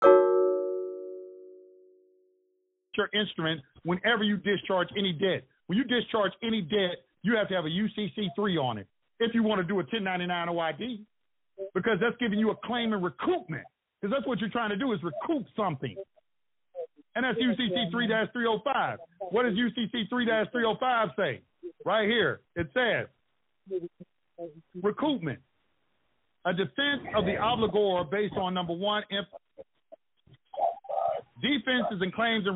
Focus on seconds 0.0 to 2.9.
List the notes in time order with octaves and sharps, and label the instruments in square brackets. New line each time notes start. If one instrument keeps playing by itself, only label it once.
[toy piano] D#4 F#4 A#4 C#5 D6 E6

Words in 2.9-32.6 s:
your instrument whenever you discharge any debt. When you discharge any debt, you have to have a UCC3 on it if you want to do a 1099 OID because that's giving you a claim in recoupment. Because that's what you're trying to do is recoup something. And that's UCC 3-305. What does UCC 3-305 say? Right here. It says, recoupment. A defense of the obligor based on number one, defenses and claims and